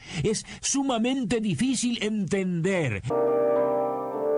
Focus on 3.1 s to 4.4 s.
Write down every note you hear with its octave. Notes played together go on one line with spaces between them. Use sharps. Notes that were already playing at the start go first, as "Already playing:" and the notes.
Already playing: C3 D#3 A#3 D4
D5
C3 G3 C4 C5
D3 A3 D4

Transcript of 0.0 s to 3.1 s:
Es sumamente difícil entender